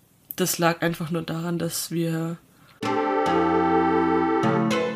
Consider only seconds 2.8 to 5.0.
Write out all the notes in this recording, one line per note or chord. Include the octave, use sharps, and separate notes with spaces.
C4 D4 G4 A4
F2 E4
C#3 F3 A3
F#2 A4 B4 C5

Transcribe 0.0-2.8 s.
das lag einfach nur daran, dass wir